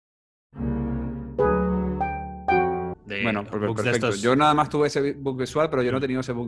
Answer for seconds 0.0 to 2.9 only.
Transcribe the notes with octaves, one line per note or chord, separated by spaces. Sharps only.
C2 C#3 A#3
D2 F#3 G#4 B4
G5
F2 F#4 F#5 G5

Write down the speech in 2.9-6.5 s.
De Bueno, per- bugs de perfecto. estos- Yo nada más tuve ese bug visual, pero yo no he tenido ese bug